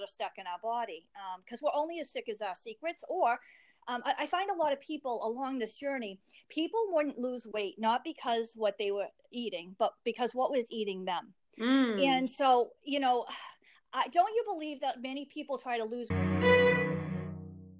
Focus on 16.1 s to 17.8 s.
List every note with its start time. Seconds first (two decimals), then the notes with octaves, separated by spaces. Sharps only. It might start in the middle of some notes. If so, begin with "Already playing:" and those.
Already playing: F#2 D#3 F#3
16.42 B4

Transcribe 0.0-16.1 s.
are stuck in our body because um, we're only as sick as our secrets or um, I, I, find a lot of people along this journey people wouldn't lose weight not because what they were eating but because what was eating them mm. and so you know I, don't you believe that many people try to lose